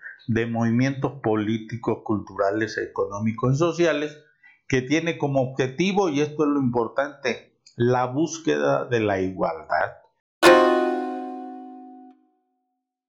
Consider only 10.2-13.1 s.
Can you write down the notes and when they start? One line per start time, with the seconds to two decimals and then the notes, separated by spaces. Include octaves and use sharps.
10.43 C4 D#4 F4 F#4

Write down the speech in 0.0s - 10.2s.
de movimientos políticos, culturales, económicos y sociales que tiene como objetivo, y esto es lo importante, la búsqueda de la igualdad